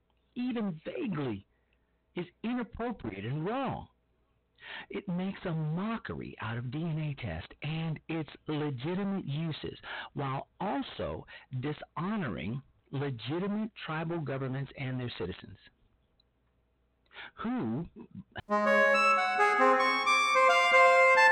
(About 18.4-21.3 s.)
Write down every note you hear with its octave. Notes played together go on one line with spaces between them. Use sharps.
G#3
C#5
E6
F#5
G#4
C4
C#6
D6
C5
F5
C5
A5